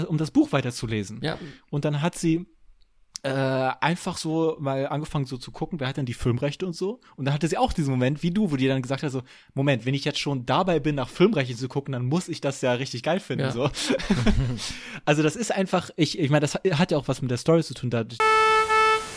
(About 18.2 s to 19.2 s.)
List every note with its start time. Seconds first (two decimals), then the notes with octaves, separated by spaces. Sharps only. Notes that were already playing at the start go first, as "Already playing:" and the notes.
Already playing: A4
18.69 A4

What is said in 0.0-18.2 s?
das, um das Buch weiterzulesen. Ja. Und dann hat sie äh, einfach so mal angefangen so zu gucken, wer hat denn die Filmrechte und so. Und dann hatte sie auch diesen Moment wie du, wo die dann gesagt hat so, Moment, wenn ich jetzt schon dabei bin, nach Filmrechte zu gucken, dann muss ich das ja richtig geil finden. Ja. So. also das ist einfach, ich, ich meine, das hat ja auch was mit der Story zu tun, dadurch,